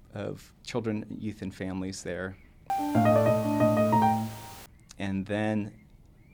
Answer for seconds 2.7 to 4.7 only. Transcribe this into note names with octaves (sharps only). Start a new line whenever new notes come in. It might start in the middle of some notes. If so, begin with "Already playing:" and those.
Already playing: G5
D4
A2 F5
D#5
A3 D5
A2 D#5
D4
A2 D#5
A3 D#5
A2 A#5
G5